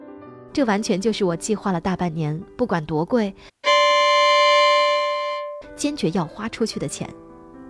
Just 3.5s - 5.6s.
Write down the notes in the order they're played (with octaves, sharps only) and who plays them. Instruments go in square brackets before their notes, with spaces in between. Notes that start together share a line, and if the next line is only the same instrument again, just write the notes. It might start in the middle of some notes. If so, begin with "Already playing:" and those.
[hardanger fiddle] D5 C6